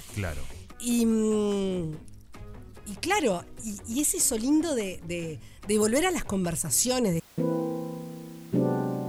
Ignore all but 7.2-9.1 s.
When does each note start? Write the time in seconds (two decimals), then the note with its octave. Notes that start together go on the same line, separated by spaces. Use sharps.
7.38 E3 A#3 C4 B4
8.53 C3 F#3 G#3 B3 C4 D4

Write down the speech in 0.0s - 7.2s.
Claro. Y, mm, y claro, y, y es eso lindo de, de- de volver a las conversaciones, de